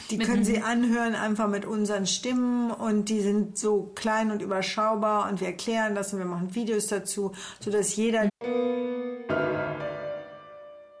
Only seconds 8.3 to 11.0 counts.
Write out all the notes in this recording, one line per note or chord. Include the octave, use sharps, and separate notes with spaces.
A#3 B3
G#1 D2 D#4 B4 E5 F6
D5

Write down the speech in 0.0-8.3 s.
Die können sie anhören einfach mit unseren Stimmen und die sind so klein und überschaubar und wir erklären das und wir machen Videos dazu, so dass jeder, mhm.